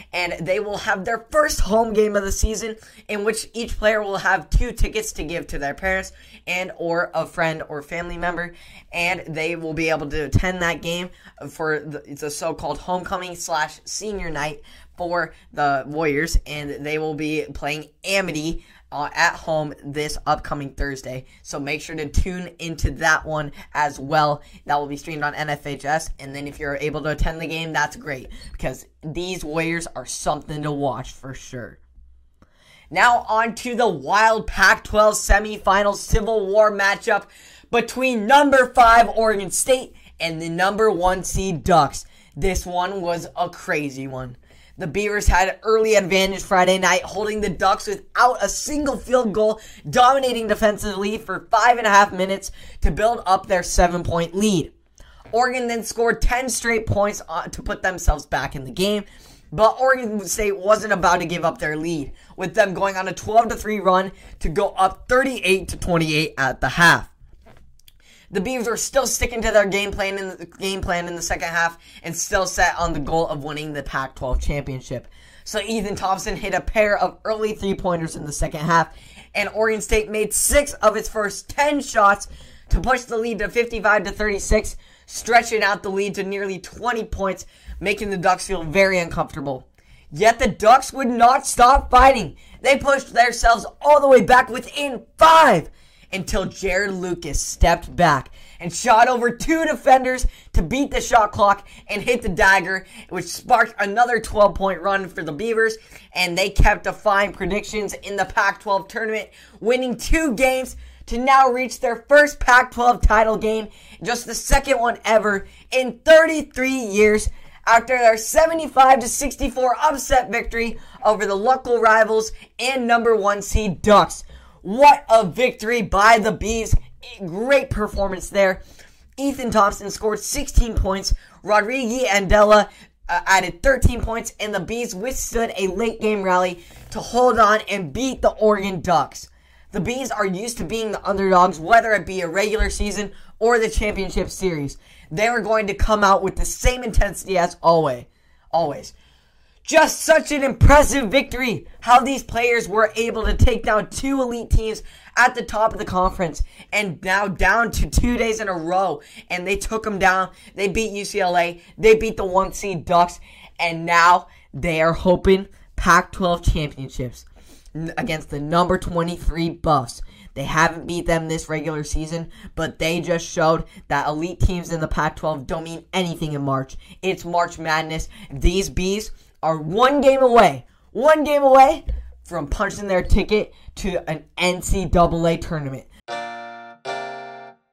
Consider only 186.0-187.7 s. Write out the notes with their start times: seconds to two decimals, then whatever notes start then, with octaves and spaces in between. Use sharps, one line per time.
186.08 A#2 A#3 D4
186.85 C3 A#3 D4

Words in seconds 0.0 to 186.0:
and they will have their first home game of the season in which each player will have two tickets to give to their parents and or a friend or family member, and they will be able to attend that game for the, the so-called homecoming slash senior night for the Warriors, and they will be playing Amity uh, at home this upcoming Thursday. So make sure to tune into that one as well. That will be streamed on NFHS. And then if you're able to attend the game, that's great because these Warriors are something to watch for sure. Now on to the wild Pac-12 semifinal Civil War matchup between number 5 Oregon State and the number 1 seed Ducks. This one was a crazy one. The Beavers had an early advantage Friday night, holding the Ducks without a single field goal, dominating defensively for five and a half minutes to build up their seven point lead. Oregon then scored 10 straight points uh, to put themselves back in the game. But Oregon State wasn't about to give up their lead, with them going on a 12 3 run to go up 38 28 at the half. The Beavs were still sticking to their game plan in the game plan in the second half and still set on the goal of winning the Pac-12 championship. So Ethan Thompson hit a pair of early three-pointers in the second half, and Oregon State made six of its first ten shots to push the lead to 55 to 36, stretching out the lead to nearly 20 points, making the Ducks feel very uncomfortable. Yet the Ducks would not stop fighting. They pushed themselves all the way back within five until Jarod Lucas stepped back and shot over two defenders to beat the shot clock and hit the dagger, which sparked another 12 point run for the Beavers. And they kept defying predictions in the Pac 12 tournament, winning two games to now reach their first Pac 12 title game, just the second one ever in 33 years. After their 75 to 64 upset victory over the local rivals and number one seed Ducks. What a victory by the Beavs. Great performance there. Ethan Thompson scored 16 points. Rodrigue Andela uh, added 13 points, and the Beavs withstood a late game rally to hold on and beat the Oregon Ducks. The Beavs are used to being the underdogs, whether it be a regular season or the championship series. They are going to come out with the same intensity as always. Always. Just such an impressive victory. How these players were able to take down two elite teams at the top of the conference and now down to two days in a row. And they took them down. They beat UCLA. They beat the one seed Ducks. And now they are hoping Pac 12 championships against the number 23 Buffs. They haven't beat them this regular season, but they just showed that elite teams in the Pac 12 don't mean anything in March. It's March Madness. These Beavs are one game away, one game away from punching their ticket to an NCAA tournament.